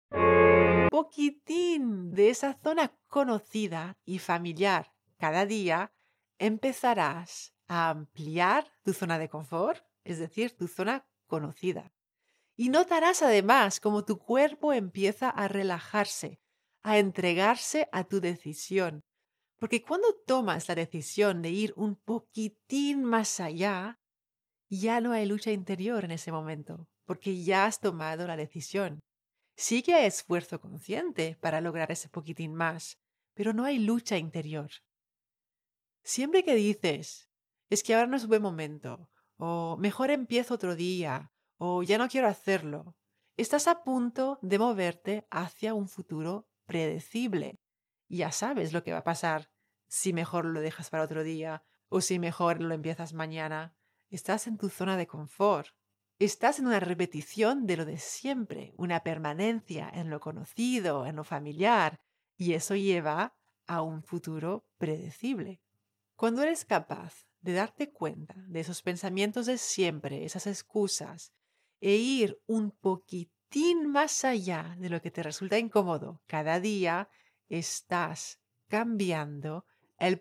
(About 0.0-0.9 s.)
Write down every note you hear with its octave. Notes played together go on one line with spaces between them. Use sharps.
F2 F3 G#3 A4 C#5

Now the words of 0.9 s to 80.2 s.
poquitín de esa zona conocida y familiar cada día, empezarás a ampliar tu zona de confort es decir, tu zona conocida. Y notarás además cómo tu cuerpo empieza a relajarse, a entregarse a tu decisión. Porque cuando tomas la decisión de ir un poquitín más allá, ya no hay lucha interior en ese momento, porque ya has tomado la decisión. Sí que hay esfuerzo consciente para lograr ese poquitín más, pero no hay lucha interior. Siempre que dices, es que ahora no es buen momento, o mejor empiezo otro día, o ya no quiero hacerlo, estás a punto de moverte hacia un futuro predecible. Ya sabes lo que va a pasar si mejor lo dejas para otro día o si mejor lo empiezas mañana. Estás en tu zona de confort. Estás en una repetición de lo de siempre, una permanencia en lo conocido, en lo familiar, y eso lleva a un futuro predecible. Cuando eres capaz de darte cuenta de esos pensamientos de siempre, esas excusas, e ir un poquitín más allá de lo que te resulta incómodo cada día, estás cambiando el